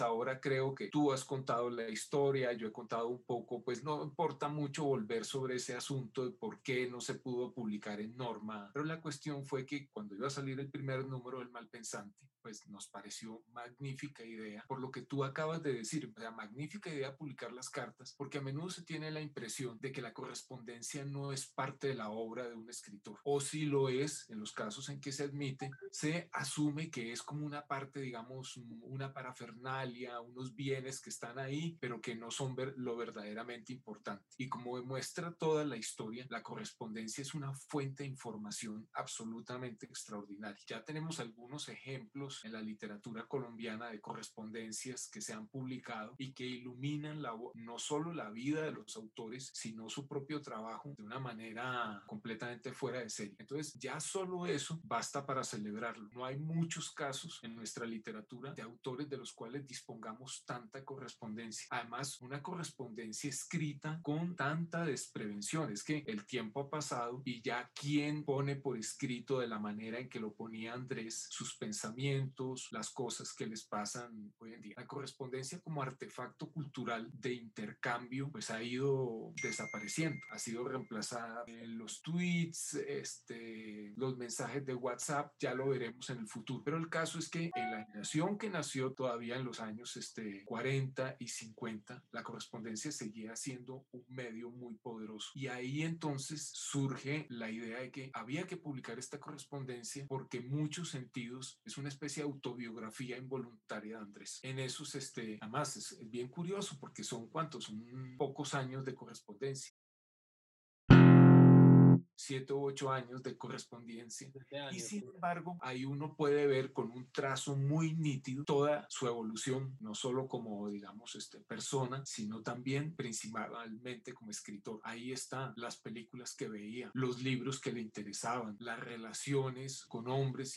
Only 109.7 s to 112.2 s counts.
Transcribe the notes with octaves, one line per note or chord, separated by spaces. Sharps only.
C3 F3